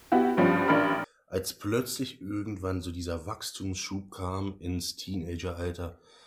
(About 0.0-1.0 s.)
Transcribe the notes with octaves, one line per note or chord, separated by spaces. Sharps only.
B3 E4 F#4 G4
G2 F3 G3 C#4
A1 D4 A#4 B5 F6